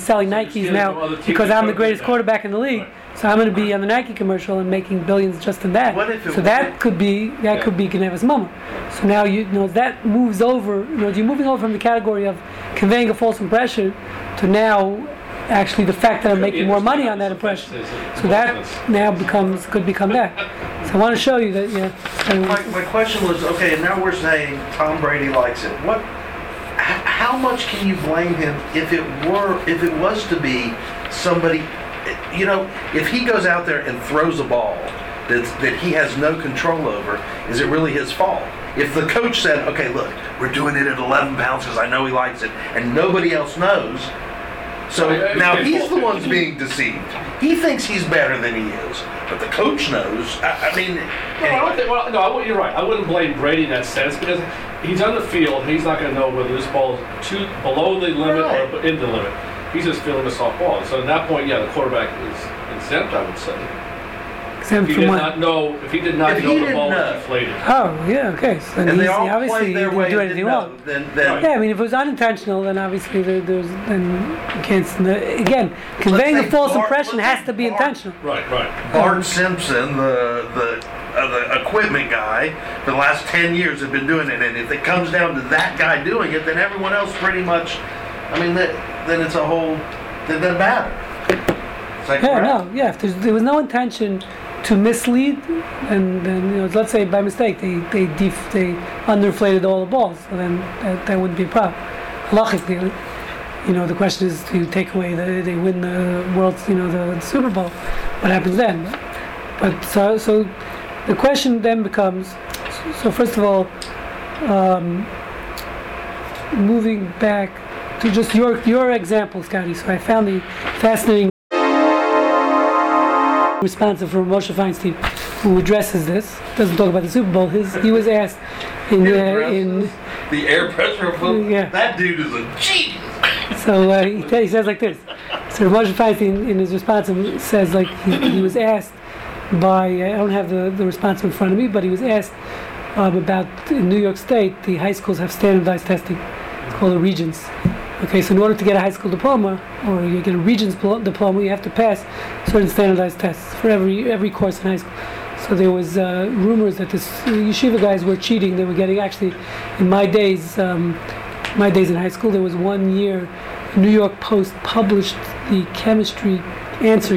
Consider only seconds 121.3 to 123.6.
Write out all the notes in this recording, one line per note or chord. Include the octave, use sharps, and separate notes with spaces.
C#4 D#4 F4 A4 C5 D#5